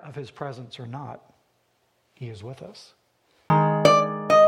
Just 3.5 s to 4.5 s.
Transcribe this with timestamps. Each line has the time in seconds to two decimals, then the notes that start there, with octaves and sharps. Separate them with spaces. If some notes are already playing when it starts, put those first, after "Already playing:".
Already playing: D#3 G#3
3.85 D5
4.30 D#5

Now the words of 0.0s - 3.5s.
of his presence or not, he is with us.